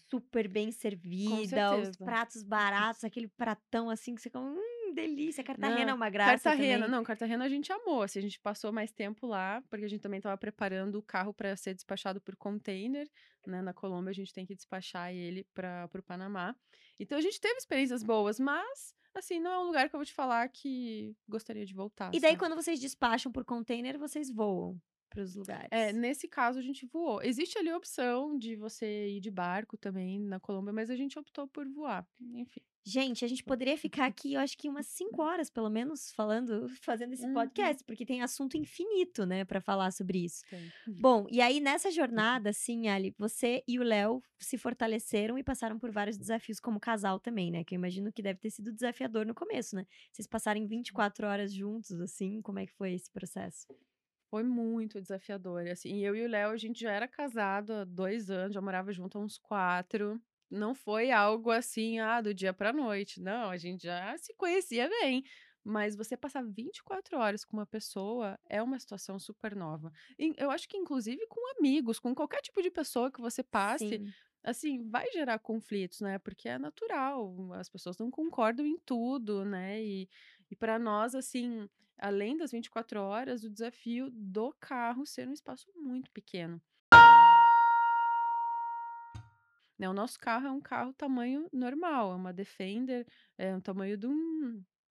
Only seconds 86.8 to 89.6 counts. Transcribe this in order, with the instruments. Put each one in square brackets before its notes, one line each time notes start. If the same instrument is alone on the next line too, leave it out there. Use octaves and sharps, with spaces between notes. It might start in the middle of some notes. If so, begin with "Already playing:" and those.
[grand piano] A#5 F6